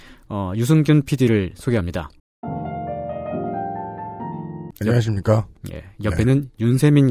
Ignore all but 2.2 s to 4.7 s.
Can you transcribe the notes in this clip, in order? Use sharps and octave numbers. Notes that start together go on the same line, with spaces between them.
F1 D#2 D#3 A3 F5
F5
D5
D#5
D#5
A#1 A2 G3 A#3 F5
F5
G5
A5
A5
F2 D#3 A3 A#5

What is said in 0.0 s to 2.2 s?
어, 유승균 PD를 소개합니다.